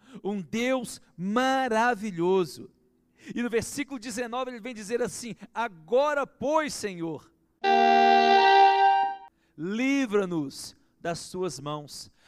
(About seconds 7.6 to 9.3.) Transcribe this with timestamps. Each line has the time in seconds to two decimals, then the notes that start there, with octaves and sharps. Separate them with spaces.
7.64 A#3 G4
8.38 G5 A#5